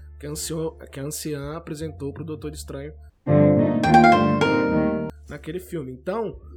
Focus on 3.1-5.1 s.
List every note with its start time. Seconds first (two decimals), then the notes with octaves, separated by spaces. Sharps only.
3.27 G2 D3 F3 C4
3.55 A#2 A3 D#4
3.83 D#2 D#3 A#3 F4 G5
3.94 G5
4.04 F5
4.12 G2 D3 A3 C5
4.41 A#2 G3 C4 D#4 A#4
4.69 D#2 D#3 A3